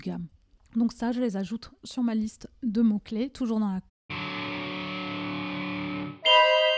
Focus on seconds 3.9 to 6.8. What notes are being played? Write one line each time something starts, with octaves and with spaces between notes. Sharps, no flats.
D3 F#3
C5 D#5 B5 C7 F7 G7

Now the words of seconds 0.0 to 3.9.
gamme. Donc ça, je les ajoute sur ma liste de mots-clés, toujours dans